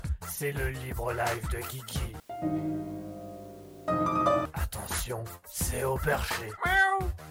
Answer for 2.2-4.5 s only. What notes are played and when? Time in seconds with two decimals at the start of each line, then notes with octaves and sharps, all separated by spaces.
2.29 F5
2.42 G#1 G2 D#3 D#4 D#5
3.88 F1 F2 D#3 D#5 D#6
4.06 D6
4.15 D#6
4.26 D5 D6